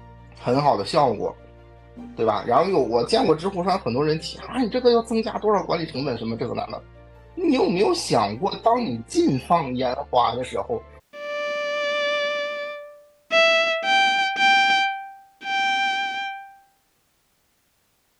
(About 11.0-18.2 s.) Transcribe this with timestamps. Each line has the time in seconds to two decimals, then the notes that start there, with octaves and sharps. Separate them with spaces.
11.19 D5
13.32 E5
13.85 G5
14.38 G5
15.44 G5